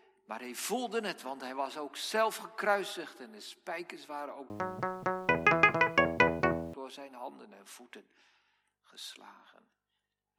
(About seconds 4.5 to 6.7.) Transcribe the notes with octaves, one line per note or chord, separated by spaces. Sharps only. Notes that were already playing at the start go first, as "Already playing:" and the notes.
Already playing: G#2
F#3
F#3
F#3
E2 B4
G#4
E3
G#4
E3
B4
E2 C#5
E2 B4
E2 F#4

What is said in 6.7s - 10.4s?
door zijn handen en voeten geslagen.